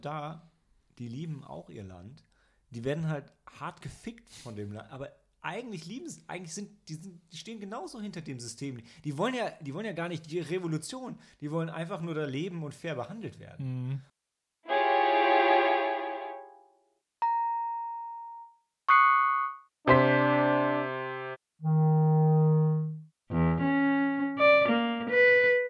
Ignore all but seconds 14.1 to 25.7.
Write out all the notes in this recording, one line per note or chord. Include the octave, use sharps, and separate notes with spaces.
E4 F4 G4 G#4 C#5
A#5
C#6 D#6 F#6 C7 C#7
C3 D4 C5 B6
D#3
E2
C#4
D5
A#3
B4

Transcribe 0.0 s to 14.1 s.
da, die lieben auch ihr Land. Die werden halt hart gefickt von dem Land, aber eigentlich lieben sie, eigentlich sind die, sind, die stehen genauso hinter dem System. Die wollen ja, die wollen ja gar nicht die Revolution, die wollen einfach nur da leben und fair behandelt werden.